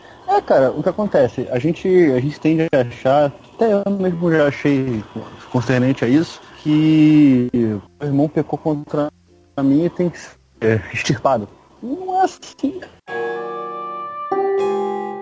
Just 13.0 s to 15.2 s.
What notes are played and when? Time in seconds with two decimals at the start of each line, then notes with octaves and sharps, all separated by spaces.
13.08 A#2 D#3 F#3 G#5
13.36 D5
14.31 G4
14.58 C#2 C5 G#5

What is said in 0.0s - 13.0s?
É, cara, o que acontece? A gente, a gente tende a achar, até eu mesmo já achei concernente a isso, que o irmão pecou contra mim e tem que ser é, extirpado. Não é assim,